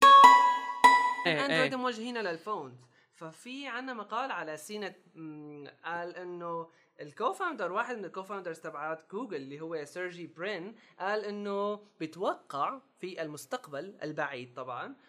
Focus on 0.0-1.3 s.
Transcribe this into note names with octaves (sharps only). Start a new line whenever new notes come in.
C#5
B5
B5